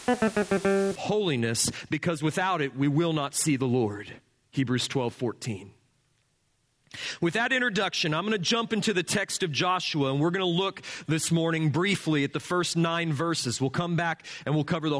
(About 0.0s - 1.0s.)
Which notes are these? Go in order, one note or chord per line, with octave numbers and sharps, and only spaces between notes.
B3
A3
G#3
G3
G3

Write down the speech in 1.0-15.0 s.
holiness, because without it we will not see the Lord. Hebrews 12 14. With that introduction, I'm going to jump into the text of Joshua and we're going to look this morning briefly at the first nine verses. We'll come back and we'll cover the